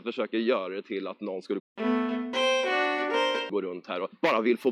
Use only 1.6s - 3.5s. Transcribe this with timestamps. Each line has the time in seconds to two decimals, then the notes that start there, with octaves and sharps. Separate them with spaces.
1.77 A3 B3
2.33 C5 G5
2.66 D4 F#4
3.10 A#4 C5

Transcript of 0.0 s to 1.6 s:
försöker göra det till att någon skulle